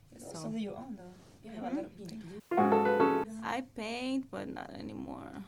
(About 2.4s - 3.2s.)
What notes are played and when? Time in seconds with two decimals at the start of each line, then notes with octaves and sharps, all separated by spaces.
2.51 F4
2.57 G#2 G#3 C#4 F#4
2.72 A4
2.85 B4
3.00 G#3 C#4 A4